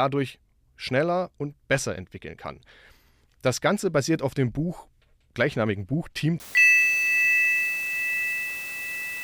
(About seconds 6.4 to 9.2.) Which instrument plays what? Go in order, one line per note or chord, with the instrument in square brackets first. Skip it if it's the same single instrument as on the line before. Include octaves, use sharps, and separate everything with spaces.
[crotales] B6 E7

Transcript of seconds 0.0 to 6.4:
dadurch schneller und besser entwickeln kann. Das Ganze basiert auf dem Buch, gleichnamigen Buch Team